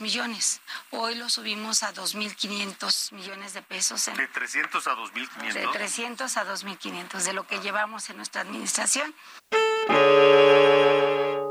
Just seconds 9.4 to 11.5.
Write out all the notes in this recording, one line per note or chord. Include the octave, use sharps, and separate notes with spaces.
A4
D3 G#4 C#5